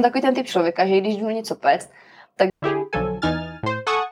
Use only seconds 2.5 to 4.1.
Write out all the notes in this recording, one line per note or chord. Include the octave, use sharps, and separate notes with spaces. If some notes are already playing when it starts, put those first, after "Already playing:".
D3 E4 G4 G#4
B1 D3 F3 F#3 A4 G#5
E2 E3 D#4 G#5 F6 A6
A2 C5
A4 F#5 G#5 A5 C#6 D#6